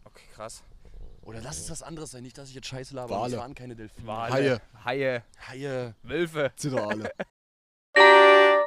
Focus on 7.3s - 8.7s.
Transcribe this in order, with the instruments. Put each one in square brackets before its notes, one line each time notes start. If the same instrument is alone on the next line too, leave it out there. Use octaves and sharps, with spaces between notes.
[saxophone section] D4 F#4 G4 [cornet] D5 [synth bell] A#5 A#6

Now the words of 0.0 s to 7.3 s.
Okay, krass. Oder lass es was anderes sein, nicht, dass ich jetzt scheiße laber. aber Wale. Es waren keine Delfine. Wale, Haie. Haie, Haie, Wölfe, Zitterale.